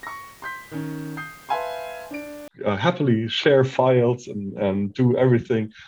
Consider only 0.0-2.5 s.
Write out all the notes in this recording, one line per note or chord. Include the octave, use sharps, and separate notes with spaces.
C#6 A#6
C6 G6 B6
D#3 C#4
D#6 G6 C7
B4 E5 F5 G#5 A5 C6
D4 D7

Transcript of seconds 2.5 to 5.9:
uh, happily share files and, and do everything